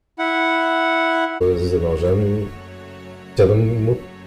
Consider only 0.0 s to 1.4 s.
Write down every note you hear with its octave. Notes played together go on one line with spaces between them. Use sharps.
E4 F#5